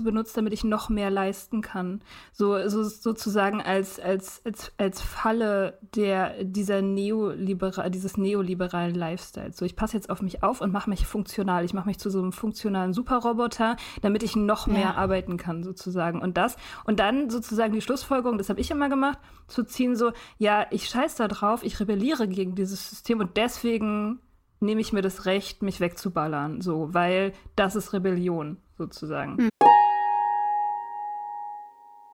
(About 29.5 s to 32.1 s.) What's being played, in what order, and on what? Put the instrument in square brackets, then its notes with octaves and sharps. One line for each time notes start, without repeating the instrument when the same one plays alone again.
[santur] G#5 A#5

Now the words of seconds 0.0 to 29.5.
benutzt, damit ich noch mehr leisten kann. So, so sozusagen als, als, als, als Falle der, dieser neoliberal, dieses neoliberalen Lifestyles. So, ich passe jetzt auf mich auf und mache mich funktional. Ich mache mich zu so einem funktionalen Superroboter, damit ich noch mehr ja. arbeiten kann, sozusagen. Und das, und dann sozusagen die Schlussfolgerung, das habe ich immer gemacht, zu ziehen, so, ja, ich scheiß da drauf, ich rebelliere gegen dieses System und deswegen nehme ich mir das Recht, mich wegzuballern, so, weil das ist Rebellion sozusagen mhm.